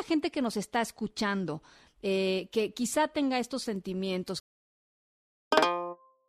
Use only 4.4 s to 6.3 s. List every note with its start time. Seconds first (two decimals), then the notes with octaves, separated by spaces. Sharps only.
5.52 D#4
5.57 D#3
5.62 F3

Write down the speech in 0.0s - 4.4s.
la gente que nos está escuchando, eh, que quizá tenga estos sentimientos,